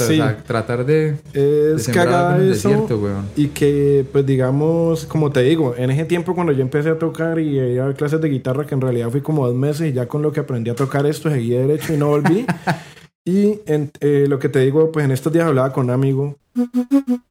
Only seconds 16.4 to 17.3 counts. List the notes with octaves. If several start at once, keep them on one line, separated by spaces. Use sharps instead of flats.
B3
B3
C#4
B3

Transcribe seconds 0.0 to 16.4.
Sí. O sea, tratar de, de es haga en el eso desierto, weón. y que, pues digamos, como te digo, en ese tiempo cuando yo empecé a tocar y a a clases de guitarra, que en realidad fui como dos meses y ya con lo que aprendí a tocar esto seguí derecho y no volví. y en, eh, lo que te digo, pues en estos días hablaba con un amigo,